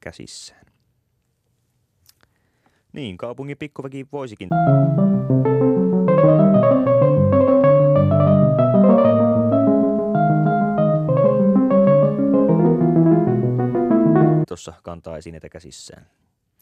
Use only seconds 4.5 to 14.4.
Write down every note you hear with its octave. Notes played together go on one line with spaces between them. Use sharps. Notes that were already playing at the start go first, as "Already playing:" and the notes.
E3 F5
C#3 E5
E3
G3 D5
C3
C3
C3 A4
C4
F#3
F#3
D#3 C5
C#5
D#3 D#5
G3 E5
B2 D#5
C#5
C4 D5
B2 C#5
D3 C5
G2
C4 C#5
C5
C4 C#5
D3 C#5
D3
G2 D5
D3 E5
D5
G3 D#5
B2
B2 E5
G3 D#5
C5
A#3 C#5
D5
A2 D#5
A#3
A2
C#4 E5
G#3
G#3
G#3
D#3 F5
D#3
G#3 F5
G#3
D#3 D#5
D#3
C3 C5
C#5
G#3 C5
G3
C4
G3 C#5
D3 C#5
G#3 D5
C#4
G#3 C5
E3 A#4
F4
B3 F#4
E3 F4
E3 E4
E4
G#3 F4
B2 F#4
B2
B3 F#4
B3 F4
A3 E4
D#3
F#4
D#3 F4